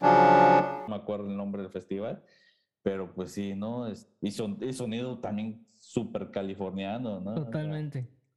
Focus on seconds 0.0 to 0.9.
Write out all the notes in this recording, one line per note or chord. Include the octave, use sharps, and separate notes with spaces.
C#3 F3 F#3 C#4 D4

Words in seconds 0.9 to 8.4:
me acuerdo el nombre del festival, pero pues sí, ¿no? Es, y, son, y sonido también súper californiano, ¿no? Totalmente,